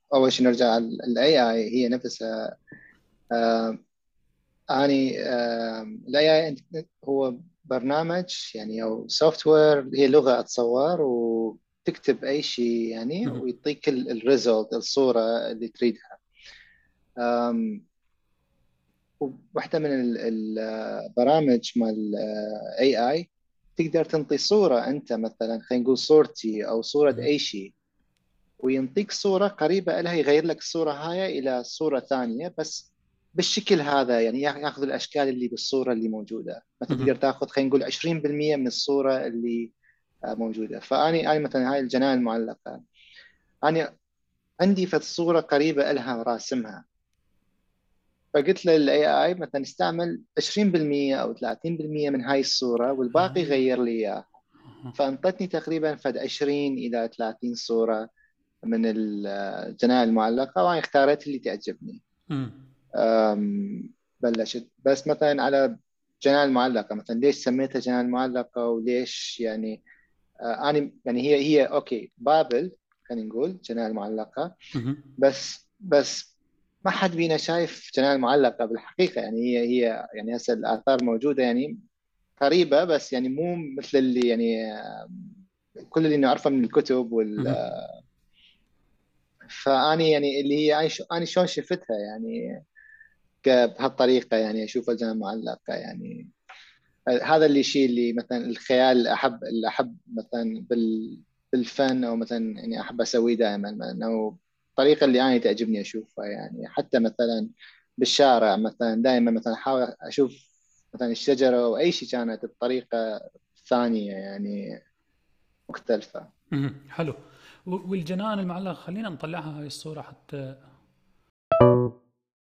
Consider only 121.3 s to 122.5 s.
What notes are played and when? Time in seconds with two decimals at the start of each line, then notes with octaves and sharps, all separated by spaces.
121.52 E5
121.60 B2 D5